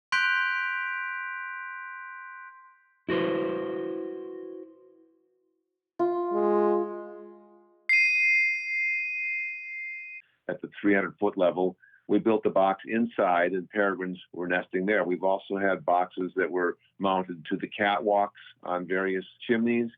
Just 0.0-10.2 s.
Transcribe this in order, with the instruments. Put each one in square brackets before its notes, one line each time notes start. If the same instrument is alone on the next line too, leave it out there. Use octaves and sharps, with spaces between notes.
[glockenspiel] C6 F#6 G6 B6 D7 F7
[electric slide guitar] E4 F#4 B4 C5
[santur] F4
[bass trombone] G#3
[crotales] C7 D#7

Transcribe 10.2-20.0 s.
at the 300 foot level we built the box inside and peregrines were nesting there. We've also had boxes that were mounted to the catwalks on various chimneys.